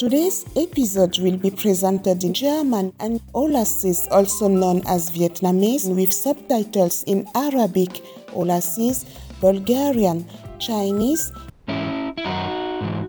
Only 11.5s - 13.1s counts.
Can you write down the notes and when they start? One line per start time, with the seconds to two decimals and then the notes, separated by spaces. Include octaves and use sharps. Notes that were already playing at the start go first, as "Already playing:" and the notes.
11.68 G#2 E3 C#4 E4
12.18 E4
12.25 F#2 D#3 F#3 D#4 F#4
12.81 G#2 E3